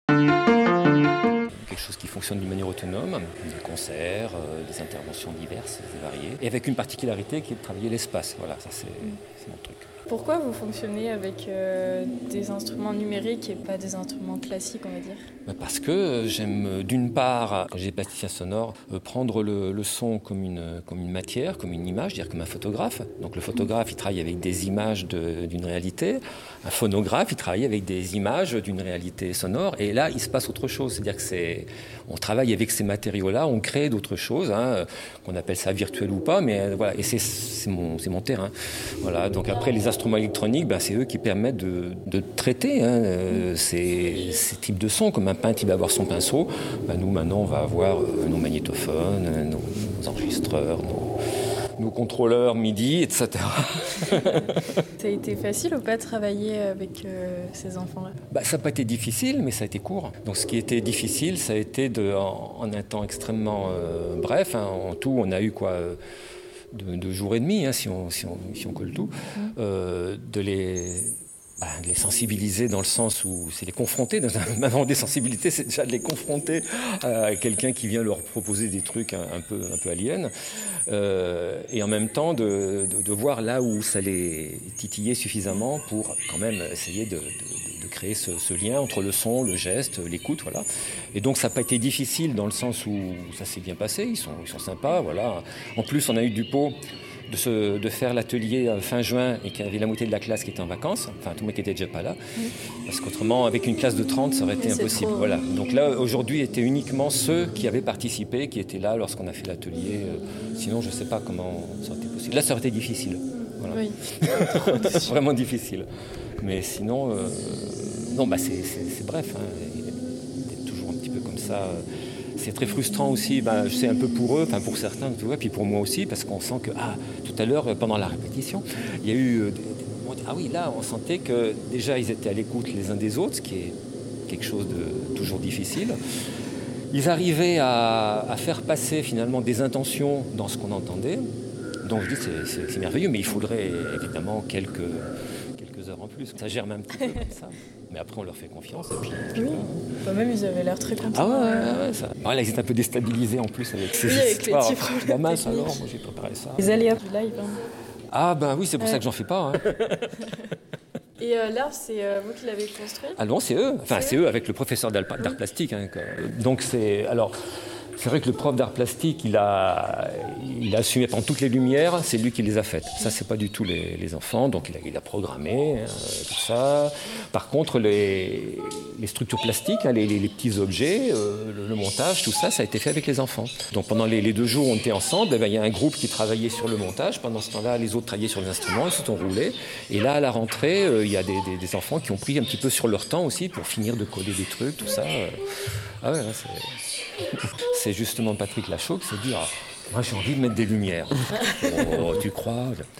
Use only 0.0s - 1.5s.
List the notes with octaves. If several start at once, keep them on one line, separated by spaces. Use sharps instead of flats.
D3
F4
A#3
F3
D3
F4
A#3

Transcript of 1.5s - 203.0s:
quelque chose qui fonctionne d'une manière autonome, des concerts, euh, des interventions diverses et variées, et avec une particularité qui est de travailler l'espace. Voilà, ça c'est mon truc. Pourquoi vous fonctionnez avec euh, des instruments numériques et pas des instruments classiques, on va dire? Bah, Parce que j'aime, d'une part, quand j'ai plasticien sonore, euh, prendre le, son comme une, comme une matière, comme une image, dire comme un photographe. Donc le photographe, il travaille avec des images d'une réalité. Un phonographe, il travaille avec des images d'une réalité sonore. Et là, il se passe autre chose. C'est-à-dire que c'est, on travaille avec ces matériaux-là, on crée d'autres choses, hein, qu'on appelle ça virtuel ou pas, mais voilà. Et c'est, mon, mon terrain. Voilà. Donc après, les ben, c'est eux qui permettent de, traiter hein, euh, ces, types de sons. Comme un peintre, il va avoir son pinceau. Ben, nous, maintenant, on va avoir euh, nos magnétophones, nos, enregistreurs, nos, contrôleurs MIDI, etc. ça a été facile ou pas de travailler avec euh, ces enfants-là? Bah, Ça n'a pas été difficile, mais ça a été court. Donc ce qui était difficile, ça a été de, en, un temps extrêmement bref. Hein. en tout, on a eu quoi de, jours et demi, hein, si, on, si, on, si, on, colle tout, euh, de les bah, les sensibiliser dans le sens où c'est les confronter. Avant des sensibilités, c'est déjà de les confronter à quelqu'un qui vient leur proposer des trucs un, peu, un peu aliens. Euh, et en même temps, de, de, voir là où ça les titillait suffisamment pour quand même essayer de, de créer ce, ce, lien entre le son, le geste, l'écoute. Voilà. Et donc, ça n'a pas été difficile dans le sens où ça s'est bien passé. Ils sont, ils sont sympas. Voilà. En plus, on a eu du pot de, de faire l'atelier euh, fin juin et qu'il y avait la moitié de la classe qui était en vacances, enfin tout le monde qui était déjà pas là, parce qu'autrement avec une classe de 30 ça aurait été impossible. Voilà. Donc là aujourd'hui étaient uniquement ceux qui avaient participé, qui étaient là lorsqu'on a fait l'atelier. Euh, sinon je sais pas comment ça aurait été possible. Là ça aurait été difficile. Voilà. Oui. Vraiment difficile. Mais sinon, euh, non bah c'est bref. Hein, toujours un petit peu comme ça c'est très frustrant aussi, ben, je sais un peu pour eux, pour certains, puis pour moi aussi, parce qu'on sent que, ah, tout à l'heure, pendant la répétition, il y a eu euh, ah oui, là, on sentait que déjà, ils étaient à l'écoute les uns des autres, ce qui est quelque chose de toujours difficile. Ils arrivaient à, faire passer finalement des intentions dans ce qu'on entendait. Donc je dis, c'est merveilleux, mais il faudrait évidemment quelques, en plus. Ça germe un petit peu comme ça. Mais après, on leur fait confiance. Et puis, oui, même ils avaient l'air très contents. Ah ouais, ouais, ça... là, ils étaient un peu déstabilisés en plus avec ces oui, avec histoires. Les petits la masse, alors, moi j'ai préparé ça. Les aléas du live. Hein. Ah ben oui, c'est pour ça que j'en fais pas. Hein. Et euh, là, c'est euh, vous qui l'avez construit Ah non, c'est eux. Enfin, c'est eux avec le professeur d'art plastique. Hein, Donc c'est alors c'est vrai que le prof d'art plastique, il a, il a assumé pendant toutes les lumières, c'est lui qui les a faites. Ça, c'est pas du tout les, enfants, donc il a, il a programmé euh, tout ça. Par contre, les, les structures plastiques, hein, les, les, petits objets, euh, le, montage, tout ça, ça a été fait avec les enfants. Donc pendant les, deux jours où on était ensemble, eh ben, il y a un groupe qui travaillait sur le montage. Pendant ce temps-là, les autres travaillaient sur les instruments, ils se sont roulés. Et là, à la rentrée, euh, il y a des, des, des, enfants qui ont pris un petit peu sur leur temps aussi pour finir de coller des trucs, tout ça. Ah ouais, c'est justement Patrick Lachaud qui s'est dit ah, Moi j'ai envie de mettre des lumières. oh, tu crois?